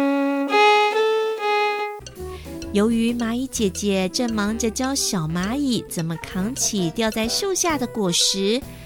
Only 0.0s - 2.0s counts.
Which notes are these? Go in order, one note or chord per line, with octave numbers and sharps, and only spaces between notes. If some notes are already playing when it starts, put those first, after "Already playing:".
Already playing: C#4
G#4
A4
G#4